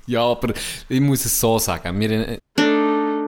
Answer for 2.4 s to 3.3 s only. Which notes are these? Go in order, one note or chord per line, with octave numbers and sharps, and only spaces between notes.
A3 D4 D#4